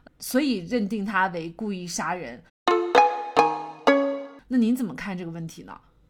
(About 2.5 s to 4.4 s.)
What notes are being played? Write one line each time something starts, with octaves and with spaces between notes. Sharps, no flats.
F4 A4
B4 E5 G#5
D#3 G#5
C#4 C#5